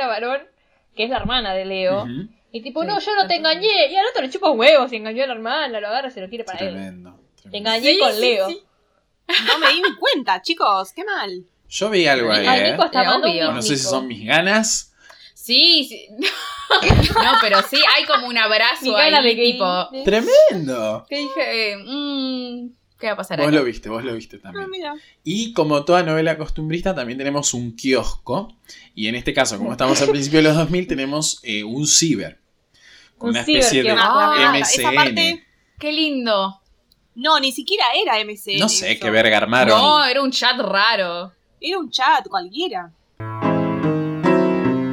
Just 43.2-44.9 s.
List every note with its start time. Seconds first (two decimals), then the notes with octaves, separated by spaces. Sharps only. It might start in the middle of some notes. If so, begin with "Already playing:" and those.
Already playing: A2
43.42 E3 G#3 C4 E4
43.83 D#3
44.24 F#3 C4 E4
44.64 C3